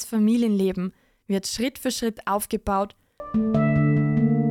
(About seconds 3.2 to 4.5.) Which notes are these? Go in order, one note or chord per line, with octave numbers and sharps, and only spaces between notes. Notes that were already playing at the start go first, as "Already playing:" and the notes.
Already playing: D5
A3
D3 E5
D3
A3
A#3